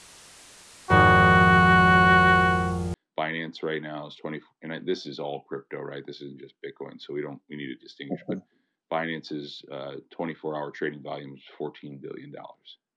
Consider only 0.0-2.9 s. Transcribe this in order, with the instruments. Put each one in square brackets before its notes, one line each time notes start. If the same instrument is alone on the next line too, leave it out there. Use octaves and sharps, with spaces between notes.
[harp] G#1 F2 [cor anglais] F#4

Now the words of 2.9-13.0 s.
Binance right now is 20, and I- this is all crypto, right? This isn't just Bitcoin, so we don't we need to distinguish. But Binance's uh, 24 hour trading volume is 14 billion dollars